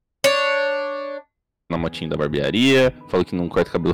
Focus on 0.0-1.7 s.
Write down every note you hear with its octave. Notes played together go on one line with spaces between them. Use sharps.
D4 C#5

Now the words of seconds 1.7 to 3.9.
na motinha da barbearia, falou que não corta cabelo